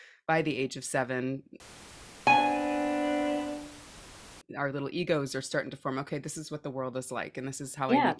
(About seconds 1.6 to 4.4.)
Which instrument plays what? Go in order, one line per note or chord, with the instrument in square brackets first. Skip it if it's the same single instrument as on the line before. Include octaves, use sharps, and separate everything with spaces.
[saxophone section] B3 C4 D4 [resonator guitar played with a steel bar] G#5